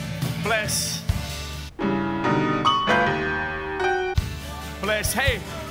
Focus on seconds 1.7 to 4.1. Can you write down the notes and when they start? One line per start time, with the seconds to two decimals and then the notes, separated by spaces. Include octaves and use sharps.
1.79 G2 C#3 E3
2.24 B2 D3 D#3 G3
2.65 C#6 D#6 F#7
2.87 G1 D2 F4 B4 F5 G6
3.07 D#2
3.80 F#4 G5